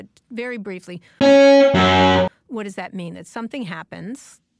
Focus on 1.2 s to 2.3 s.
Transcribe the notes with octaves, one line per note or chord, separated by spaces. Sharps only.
C#4
F#2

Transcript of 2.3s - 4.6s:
what does that mean? That something happens.